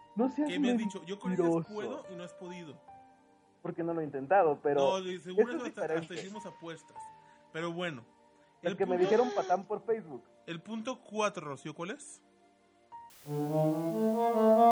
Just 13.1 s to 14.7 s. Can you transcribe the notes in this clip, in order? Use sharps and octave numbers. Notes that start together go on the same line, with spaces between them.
D3
D3
D#3
E3
A3
A#3
A3
A#3